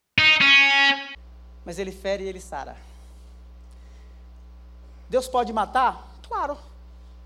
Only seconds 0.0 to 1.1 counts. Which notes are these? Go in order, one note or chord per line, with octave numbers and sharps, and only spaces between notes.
D#4
C#4